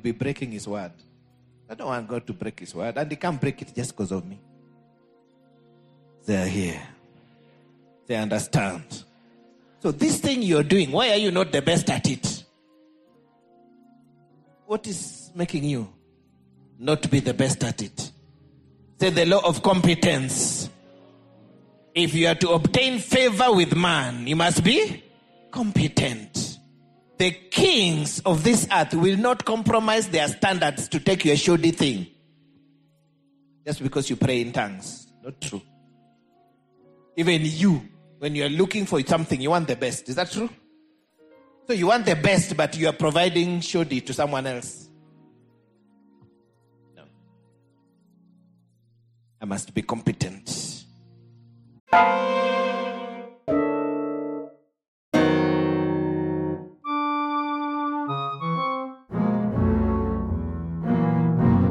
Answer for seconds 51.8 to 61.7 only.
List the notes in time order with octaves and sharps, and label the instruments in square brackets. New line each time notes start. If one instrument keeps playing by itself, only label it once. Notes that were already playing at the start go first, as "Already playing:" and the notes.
[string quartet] G3 A#3 B3 [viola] C5 [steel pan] F5 B5 D#6 [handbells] A5
[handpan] D4 A4 A#4 C#5 D#5 E5
[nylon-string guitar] F2 D#3 F#3 B3 C4 D#4
[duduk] D4 [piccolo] D6
[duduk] C#3 [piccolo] D#6
[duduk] E3 [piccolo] C#6
[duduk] C4
[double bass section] B2 F3 G#3 A#3
B1 F2 B2 F#3 A3 C#4
E2
A#2 E3 F#3 A#3 B3
F#1 B2 D#3 F#3 A#3 C4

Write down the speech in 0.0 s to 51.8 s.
be breaking his word. I don't want God to break his word, and he can't break it just because of me. They are here. They understand. So, this thing you're doing, why are you not the best at it? What is making you not be the best at it? Say the law of competence. If you are to obtain favor with man, you must be competent. The kings of this earth will not compromise their standards to take your shoddy thing. Just because you pray in tongues. Not true. Even you, when you are looking for something, you want the best. Is that true? So you want the best, but you are providing shoddy to someone else. No. I must be competent.